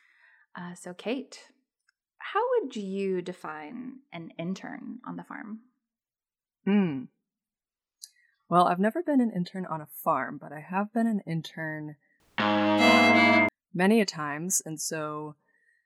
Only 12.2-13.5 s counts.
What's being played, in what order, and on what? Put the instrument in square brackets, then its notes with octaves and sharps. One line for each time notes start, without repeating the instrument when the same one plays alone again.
[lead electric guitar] G#2
[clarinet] A#3 [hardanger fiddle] B3 E5 [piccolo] C7
[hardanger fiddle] E4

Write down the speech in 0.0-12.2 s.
Uh, so, Kate, how would you define an intern on the farm? Hmm. Well, I've never been an intern on a farm, but I have been an intern